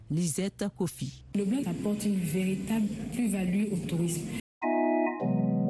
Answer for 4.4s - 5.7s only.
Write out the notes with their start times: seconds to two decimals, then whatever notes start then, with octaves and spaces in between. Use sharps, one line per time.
4.63 B3 D#4 F4 D#5 E5 G#5
5.21 C3 E3 F#3 G#3 B3